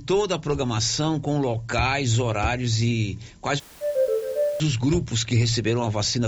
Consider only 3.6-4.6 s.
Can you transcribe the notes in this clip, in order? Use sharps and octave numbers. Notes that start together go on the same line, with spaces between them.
D5
C5
A4
C5
D5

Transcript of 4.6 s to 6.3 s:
os grupos que receberão a vacina